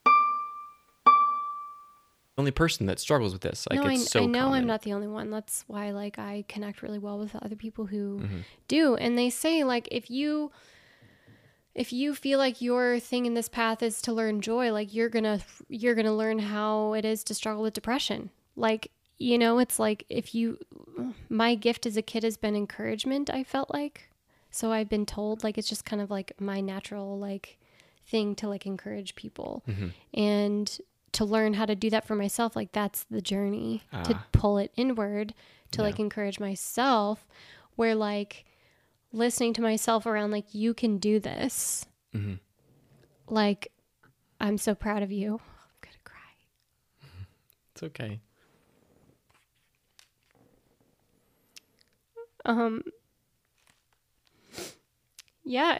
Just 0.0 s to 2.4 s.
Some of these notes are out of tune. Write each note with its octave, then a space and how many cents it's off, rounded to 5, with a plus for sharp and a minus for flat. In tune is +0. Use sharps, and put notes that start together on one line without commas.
D6 +10
D6 -10